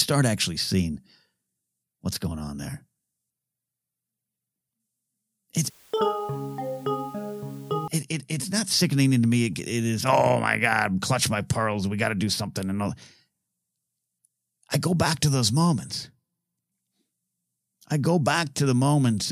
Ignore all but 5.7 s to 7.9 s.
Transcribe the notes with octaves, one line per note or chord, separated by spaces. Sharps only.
A4
G#3 G#4
C#3
C4
C#3 G#4
G#3
C#3
D#3 G#4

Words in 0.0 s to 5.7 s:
start actually seeing what's going on there, it's